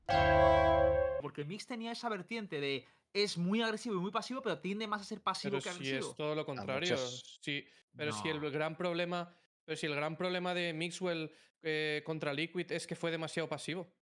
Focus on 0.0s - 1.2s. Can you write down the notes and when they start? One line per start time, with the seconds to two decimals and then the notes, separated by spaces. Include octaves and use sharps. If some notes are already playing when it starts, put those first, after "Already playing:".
0.09 F#1 D2 E4 C5 C#5 F5 G5